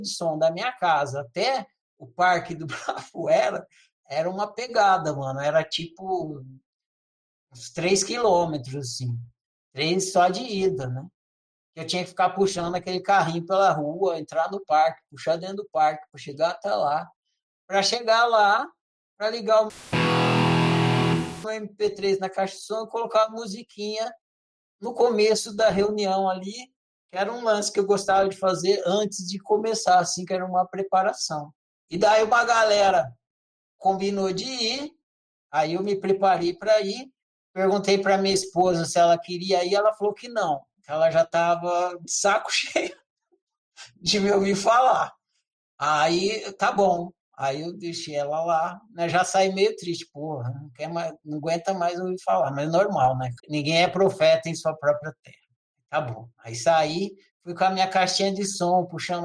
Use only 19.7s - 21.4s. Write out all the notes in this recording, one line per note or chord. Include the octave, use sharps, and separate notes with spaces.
E2 B2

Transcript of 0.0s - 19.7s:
de som da minha casa até o Parque do Brafuera era uma pegada, mano. Era tipo uns 3 quilômetros, assim. Três só de ida, né? Eu tinha que ficar puxando aquele carrinho pela rua, entrar no parque, puxar dentro do parque, para chegar até lá. Para chegar lá, para ligar o